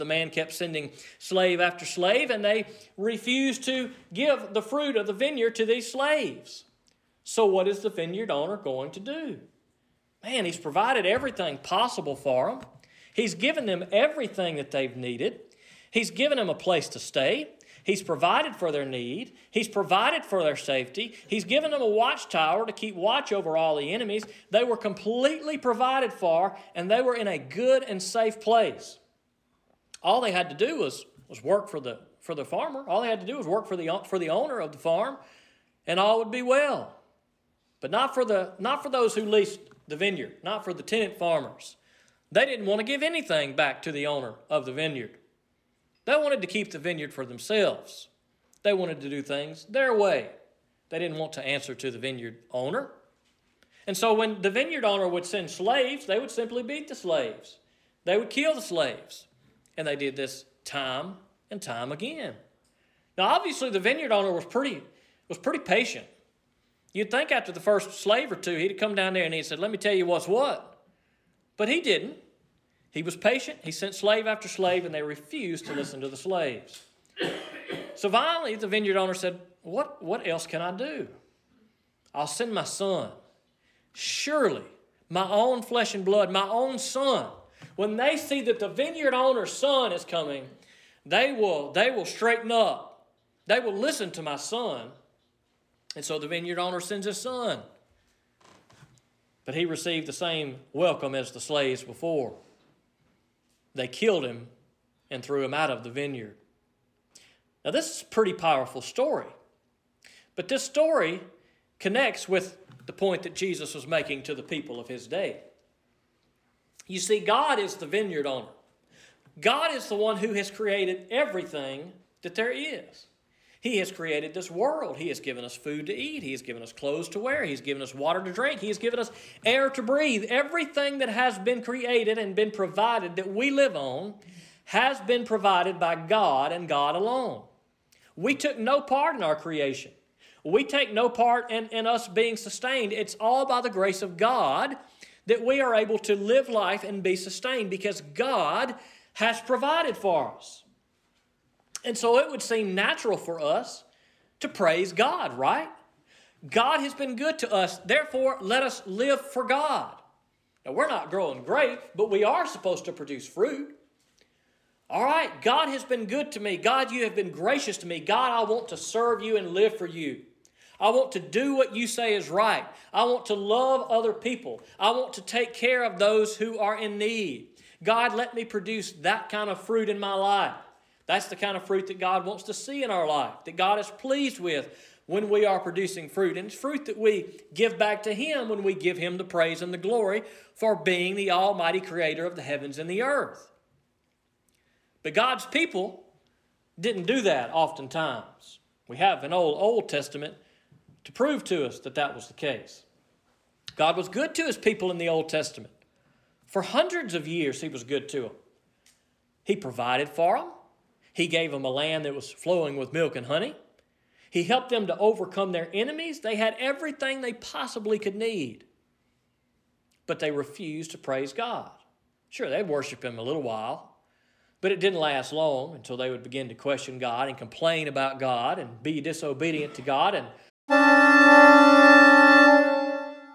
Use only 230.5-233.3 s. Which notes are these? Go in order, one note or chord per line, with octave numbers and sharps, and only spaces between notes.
C#4 D4 A5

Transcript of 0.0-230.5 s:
The man kept sending slave after slave, and they refused to give the fruit of the vineyard to these slaves. So, what is the vineyard owner going to do? Man, he's provided everything possible for them. He's given them everything that they've needed. He's given them a place to stay. He's provided for their need. He's provided for their safety. He's given them a watchtower to keep watch over all the enemies. They were completely provided for, and they were in a good and safe place. All they had to do was, was work for the, for the farmer. All they had to do was work for the, for the owner of the farm, and all would be well. But not for, the, not for those who leased the vineyard, not for the tenant farmers. They didn't want to give anything back to the owner of the vineyard. They wanted to keep the vineyard for themselves. They wanted to do things their way. They didn't want to answer to the vineyard owner. And so when the vineyard owner would send slaves, they would simply beat the slaves. They would kill the slaves. And they did this time and time again. Now obviously the vineyard owner was pretty was pretty patient. You'd think after the first slave or two, he'd have come down there and he'd said, Let me tell you what's what. But he didn't. He was patient. He sent slave after slave, and they refused to listen to the slaves. So finally, the vineyard owner said, What, what else can I do? I'll send my son. Surely, my own flesh and blood, my own son, when they see that the vineyard owner's son is coming, they will, they will straighten up. They will listen to my son. And so the vineyard owner sends his son. But he received the same welcome as the slaves before they killed him and threw him out of the vineyard. Now, this is a pretty powerful story. But this story connects with the point that Jesus was making to the people of his day. You see, God is the vineyard owner, God is the one who has created everything that there is. He has created this world. He has given us food to eat. He has given us clothes to wear. He's given us water to drink. He has given us air to breathe. Everything that has been created and been provided that we live on has been provided by God and God alone. We took no part in our creation. We take no part in, in us being sustained. It's all by the grace of God that we are able to live life and be sustained because God has provided for us. And so it would seem natural for us to praise God, right? God has been good to us, therefore, let us live for God. Now, we're not growing great, but we are supposed to produce fruit. All right, God has been good to me. God, you have been gracious to me. God, I want to serve you and live for you. I want to do what you say is right. I want to love other people. I want to take care of those who are in need. God, let me produce that kind of fruit in my life. That's the kind of fruit that God wants to see in our life, that God is pleased with when we are producing fruit. And it's fruit that we give back to Him when we give Him the praise and the glory for being the Almighty Creator of the heavens and the earth. But God's people didn't do that oftentimes. We have an old Old Testament to prove to us that that was the case. God was good to His people in the Old Testament. For hundreds of years, He was good to them. He provided for them. He gave them a land that was flowing with milk and honey. He helped them to overcome their enemies. They had everything they possibly could need. But they refused to praise God. Sure, they'd worship Him a little while, but it didn't last long until they would begin to question God and complain about God and be disobedient to God and